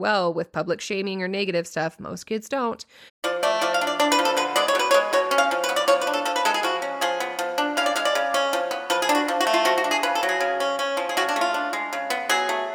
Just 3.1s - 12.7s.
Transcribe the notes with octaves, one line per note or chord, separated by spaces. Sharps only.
F3 D5
A3 D5
F3 D5
F5
D4
D5
D4 D5
B4
F3
A4
D3 B4
G#3 D5
C#5
B2 B4
C#5
G#3
B2 C#5
C#4
F5
F3
B4
B3
D5
F3 C#5
B4
D4
A4
F3 A4
B4
G#3 A4
G#4
F3 F#4
C#4
F3 G#4
B3
F3
D4
C#3 F5
D5
G#3 F5
D5
C#3
C#4
F3
B3
F3 B4
G#4
D4
F#4
F3
F#4
A3
F4
F3 F#4
F#4
D4
G#4
C#3 B4
A4
F#3
G#4
C#3
C#4
C#4
F3
G#4
C#3 F#4
D4
A3
F4
D4
G#3
C#3
B3
F#3 G#4
A3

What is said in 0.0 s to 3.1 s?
well with public shaming or negative stuff. Most kids don't.